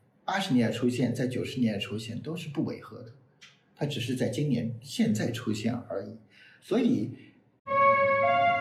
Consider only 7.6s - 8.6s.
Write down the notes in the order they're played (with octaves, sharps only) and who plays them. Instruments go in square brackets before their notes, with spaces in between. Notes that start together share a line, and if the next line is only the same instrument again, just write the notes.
[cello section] C#5
F5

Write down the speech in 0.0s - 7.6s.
八十年代出现，在九十年代出现，都是不违和的。他只是在今年现在出现而已。所以，